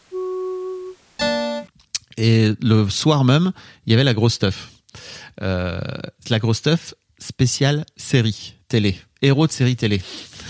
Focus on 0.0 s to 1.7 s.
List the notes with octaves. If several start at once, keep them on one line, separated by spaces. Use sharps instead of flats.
F#4
A#3 D4 A5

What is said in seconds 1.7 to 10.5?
Et le soir même, il y avait la grosse stuff. La grosse stuff spéciale série télé, héros de série télé.